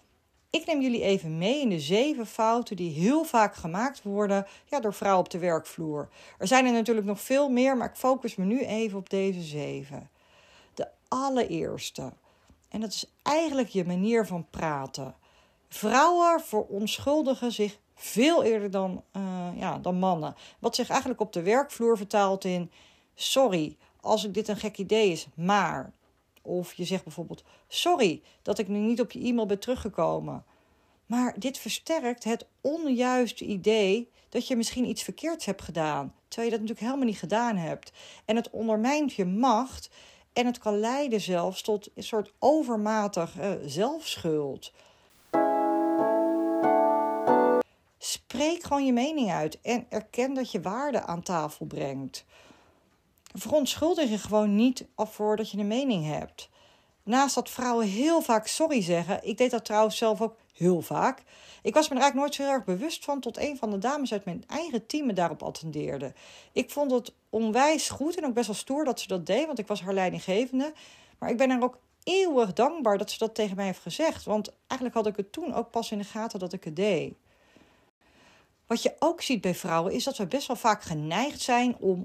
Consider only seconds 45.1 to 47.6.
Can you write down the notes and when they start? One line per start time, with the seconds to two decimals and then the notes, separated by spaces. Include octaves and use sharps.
45.34 G#3 C#4 E4 E5
45.98 A3 C#4 E4
46.62 A3 D4 F#5
47.27 F#3 B3 D4 A5